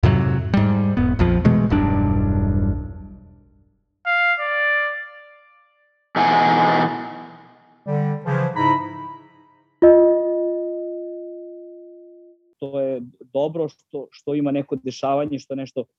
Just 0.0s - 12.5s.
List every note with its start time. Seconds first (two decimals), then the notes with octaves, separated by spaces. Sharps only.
0.03 F2 G#2 C3 F#3
0.54 G#2 G3
0.97 E1 B3
1.19 A#1 F2 F3
1.45 B2 E3 G#3 A3
1.70 E1 B1 G2 D4
4.06 F5
4.40 D5
6.16 B2 E3 D#4 F#5 G#5
7.87 D3 G3
8.25 C#3 E3 F3
8.56 G#2 C#3 D#4 E4 A#5 B5
9.82 F4 D#5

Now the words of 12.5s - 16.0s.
to je dobro što, što ima neko dešavanje, što nešto,